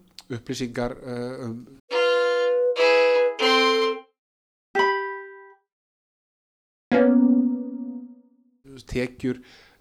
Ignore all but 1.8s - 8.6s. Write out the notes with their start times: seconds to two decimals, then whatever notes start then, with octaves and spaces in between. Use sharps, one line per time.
1.90 F4 B4
2.76 E4 G#4 B4
3.39 C4 A4 C6
4.75 G4 B5
6.92 A#3 B3 C#4